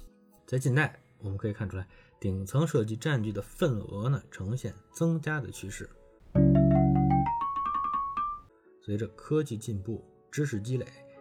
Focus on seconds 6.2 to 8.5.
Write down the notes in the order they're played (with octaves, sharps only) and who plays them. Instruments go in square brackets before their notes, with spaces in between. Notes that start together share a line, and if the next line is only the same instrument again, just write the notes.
[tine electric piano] C#2 C#3 F#3 C#4 E4 [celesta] D5
[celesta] E5
E5
F#5
F#5
G5
A#5
C#6
C#6
D6
C#6
D6
C#6
D6